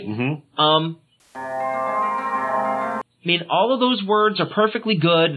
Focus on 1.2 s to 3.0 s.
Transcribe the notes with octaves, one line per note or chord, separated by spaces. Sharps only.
C3
C5
A#3
G#3
A#4
C4
C3
G#3
F5
A3